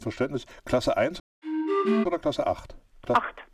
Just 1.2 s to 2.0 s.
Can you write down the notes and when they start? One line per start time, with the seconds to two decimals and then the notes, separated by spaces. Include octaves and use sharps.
1.44 D#4
1.67 G4
1.86 A3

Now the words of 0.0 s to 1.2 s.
Verständnis, Klasse 1